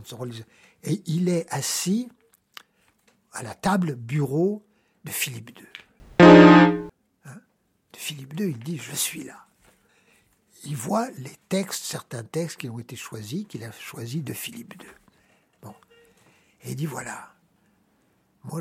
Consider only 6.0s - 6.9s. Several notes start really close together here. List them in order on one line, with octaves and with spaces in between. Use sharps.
F3 D#4 G#4 D4